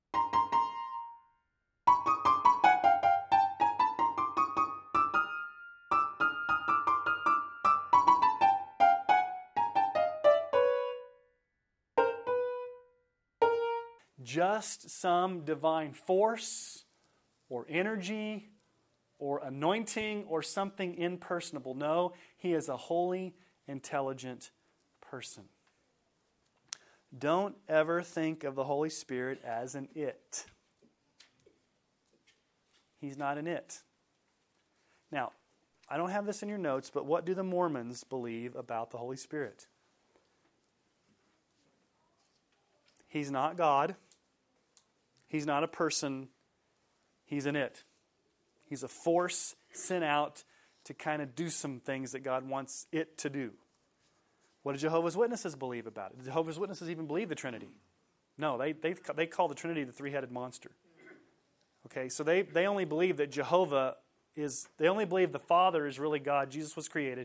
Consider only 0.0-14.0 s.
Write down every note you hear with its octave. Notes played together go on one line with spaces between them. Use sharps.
A#5 C6
A#5 C6
A#5 C6
B5 C#6
C#6 D#6
C6 D6
B5 C#6
F#5 G#5
F5 G5
F5 G5
G5 A5
G#5 A#5
A5 B5
A#5 C6
C6 D6
C#6 D#6
C#6 D#6
D6 E6
D#6 F6
D6 E6
D#6 F6
D#6 F6
D6 E6
C6 D6
D#6 F6
D6 E6
D6 E6
B5 C#6
B5 C#6
A5 B5
G5 A5
F5 G5
F#5 G#5
G#5 A#5
G5 A5
D#5 F5
D5 E5
B4 C#5
A#4 C5
B4
A#4